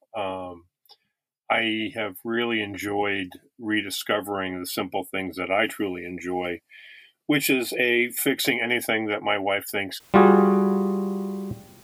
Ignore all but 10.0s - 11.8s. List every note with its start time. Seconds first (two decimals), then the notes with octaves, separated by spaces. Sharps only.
10.14 G3 F4 F#4 G#4